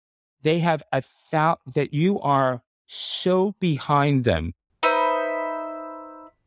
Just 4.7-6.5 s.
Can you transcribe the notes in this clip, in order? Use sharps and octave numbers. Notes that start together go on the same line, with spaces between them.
D#4 B4 C5 E5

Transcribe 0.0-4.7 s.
They have a thou that you are so behind them